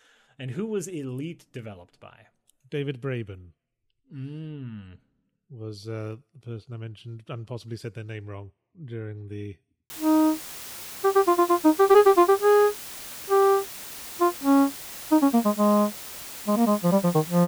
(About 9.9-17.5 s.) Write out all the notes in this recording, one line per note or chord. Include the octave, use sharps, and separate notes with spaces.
D#4
G4
G4
F4
F4
F4
D#4
G4
G4
G#4
G4
F4
G4
G#4
G4
F4
C#4
D#4
C#4
A#3
G#3
G#3
G#3
A#3
G#3
F3
G3
F3
D#3
F3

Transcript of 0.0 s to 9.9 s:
And who was Elite developed by? David Braben Mm. was uh, the person I mentioned and possibly said their name wrong during the